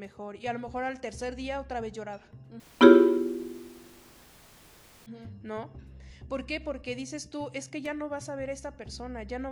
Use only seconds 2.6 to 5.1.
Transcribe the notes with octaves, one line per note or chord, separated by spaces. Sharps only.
B3 E4 F4 G4 G#4 C#5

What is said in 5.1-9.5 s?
¿no? ¿Por qué? Porque dices tú, es que ya no vas a ver a esta persona, ya no